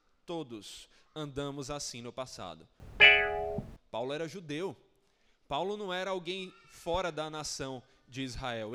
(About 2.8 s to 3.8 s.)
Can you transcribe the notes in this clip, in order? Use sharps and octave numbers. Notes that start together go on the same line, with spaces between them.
G#4 D5 E5 F#5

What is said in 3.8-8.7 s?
Paulo era judeu. Paulo não era alguém fora da nação de Israel.